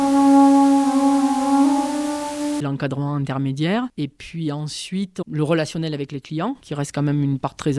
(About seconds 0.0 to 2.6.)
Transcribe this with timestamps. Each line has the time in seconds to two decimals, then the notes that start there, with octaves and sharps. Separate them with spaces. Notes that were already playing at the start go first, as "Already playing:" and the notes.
Already playing: C#4
0.83 C4
0.95 C#4
1.18 C4
1.41 C#4
1.64 D#4
1.68 D4